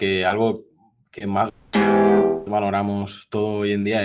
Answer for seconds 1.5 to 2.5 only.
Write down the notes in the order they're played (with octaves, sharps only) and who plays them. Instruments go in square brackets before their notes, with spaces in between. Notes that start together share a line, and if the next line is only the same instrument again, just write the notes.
[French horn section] E2 G4 [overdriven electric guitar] G#2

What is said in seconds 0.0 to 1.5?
que algo que más